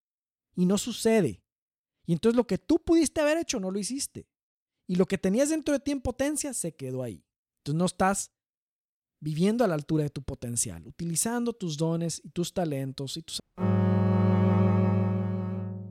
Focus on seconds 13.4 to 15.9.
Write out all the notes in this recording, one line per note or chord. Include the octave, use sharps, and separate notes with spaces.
G#2 F#3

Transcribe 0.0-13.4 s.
Y no sucede. Y entonces lo que tú pudiste haber hecho no lo hiciste. Y lo que tenías dentro de ti en potencia se quedó ahí. Entonces no estás viviendo a la altura de tu potencial, utilizando tus dones y tus talentos y tus